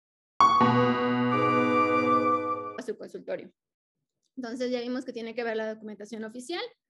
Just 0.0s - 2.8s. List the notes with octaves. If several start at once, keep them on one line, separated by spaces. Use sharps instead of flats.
C#6
B2
G#2 B4 D6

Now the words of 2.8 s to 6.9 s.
a su consultorio. Entonces ya vimos que tiene que ver la documentación oficial